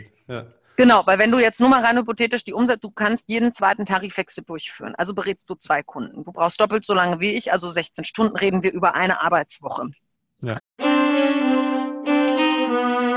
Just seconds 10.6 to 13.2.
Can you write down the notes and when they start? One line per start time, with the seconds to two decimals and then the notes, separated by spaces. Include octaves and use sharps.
10.81 C4 D4
11.13 C#4
11.44 C4
12.06 C4 D4
12.37 D#4
12.69 B3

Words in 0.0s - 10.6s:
Ja. Genau, weil wenn du jetzt nur mal rein hypothetisch die Umsetzung, du kannst jeden zweiten Tarifwechsel durchführen. Also berätst du zwei Kunden. Du brauchst doppelt so lange wie ich, also 16 Stunden reden wir über eine Arbeitswoche. Ja.